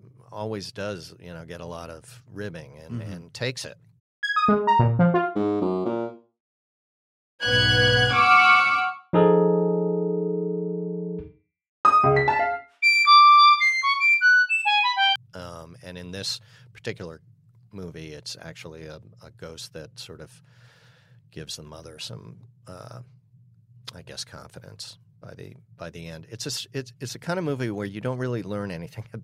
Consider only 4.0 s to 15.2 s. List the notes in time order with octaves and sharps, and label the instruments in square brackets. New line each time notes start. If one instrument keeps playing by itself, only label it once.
[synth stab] G#6
D#6
G#3
A#5
A#2
F3
F4
[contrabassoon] G#2
F#2
A#2
[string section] B1 G#2 B3 F#6 G#6
F#5 C#6 D6 E6 F6
[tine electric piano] F3 D#4 G#4 A4
[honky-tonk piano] D#6
C#2
B6
A5
F5
[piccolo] D7
D6
C7
C#6
D7
F#6
E7
G#5
B5
G5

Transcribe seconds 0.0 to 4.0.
always does, you know, get a lot of ribbing and, and takes it.